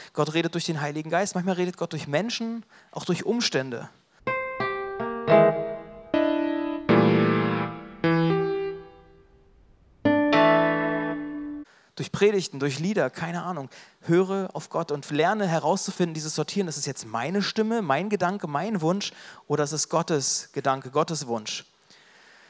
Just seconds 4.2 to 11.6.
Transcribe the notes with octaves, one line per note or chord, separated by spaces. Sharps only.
C5
G4
A#3
D#3 E3 G#3
D4 E4 D#5
A#2 E3 G3 A3
E3
G4
D4
E3 A3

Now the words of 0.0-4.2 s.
Gott redet durch den Heiligen Geist. Manchmal redet Gott durch Menschen, auch durch Umstände,